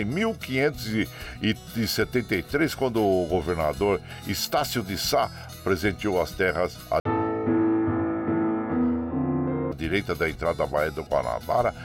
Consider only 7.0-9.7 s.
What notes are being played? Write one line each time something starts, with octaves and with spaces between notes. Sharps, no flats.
A1 A4
A2 E3
A1
A2 E3
E2 A#4
D3 F3 C4
C5
A#4